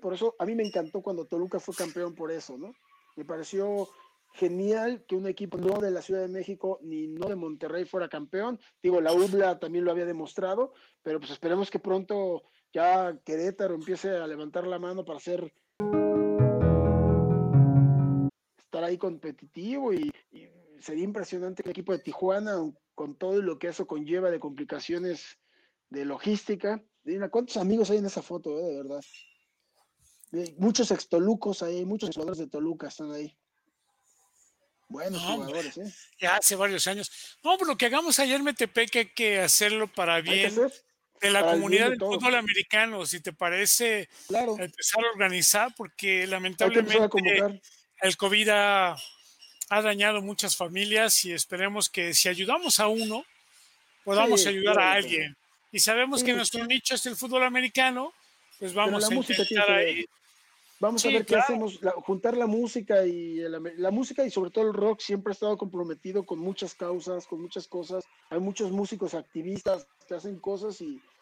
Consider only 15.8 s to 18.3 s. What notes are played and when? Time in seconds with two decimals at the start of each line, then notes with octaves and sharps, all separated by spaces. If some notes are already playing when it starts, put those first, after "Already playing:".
Already playing: G#3
15.93 D#4
16.15 D#4
16.38 B2
16.61 E2
16.85 G#3
17.08 F#3
17.30 F#3
17.53 C#3
17.76 C#3
17.98 F#3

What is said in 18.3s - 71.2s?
estar ahí competitivo y, sería impresionante el equipo de Tijuana, con todo lo que eso conlleva de complicaciones de logística, mira, ¿cuántos amigos hay en esa foto, eh, de verdad? Muchos extolucos ahí, muchos jugadores de Toluca están ahí. Buenos jugadores, ¿eh? Ya hace varios años. No, pero lo que hagamos ayer, Metepec, hay que hacerlo para bien de la comunidad del fútbol americano, si te parece empezar a organizar, porque lamentablemente el COVID ha, dañado muchas familias y esperemos que si ayudamos a uno, podamos ayudar a alguien. Y sabemos que nuestro nicho es el fútbol americano, pues vamos a intentar ahí. Vamos a ver qué hacemos, juntar la música y la música y sobre todo el rock siempre ha estado comprometido con muchas causas, con muchas cosas. Hay muchos músicos activistas que hacen cosas y,